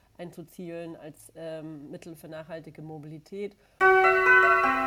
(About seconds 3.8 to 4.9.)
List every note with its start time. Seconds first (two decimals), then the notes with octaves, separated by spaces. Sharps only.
3.81 F#4
4.04 E5
4.26 B4
4.43 E5
4.63 C4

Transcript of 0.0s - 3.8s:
einzuzielen als ähm, Mittel für nachhaltige Mobilität.